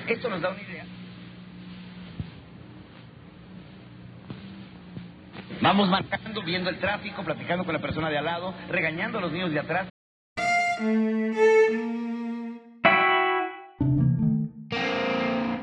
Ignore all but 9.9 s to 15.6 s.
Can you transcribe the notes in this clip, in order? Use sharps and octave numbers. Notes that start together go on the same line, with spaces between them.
F5
A3
A4
A#3
E4 F#4 E5 G5 B5
D#1 C2 C3 D4
C3 E3 F3 A#3
D#3 A3
A#3 C4